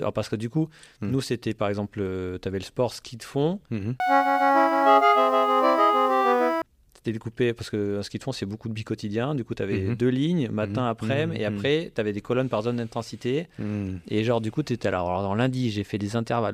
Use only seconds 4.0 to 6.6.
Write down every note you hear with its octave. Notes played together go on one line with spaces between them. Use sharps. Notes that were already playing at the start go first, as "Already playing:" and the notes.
Already playing: F#5
C#4
C#4
C#4
E4
C#4
G#4 E5
G#4 F5
C4 E5
G#4 E5
C4
E4 D5
G#4 D#5
C4
G4
B3
E4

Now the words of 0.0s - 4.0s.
Alors, parce que du coup, mmh. nous, c'était par exemple, euh, t'avais le sport ski de fond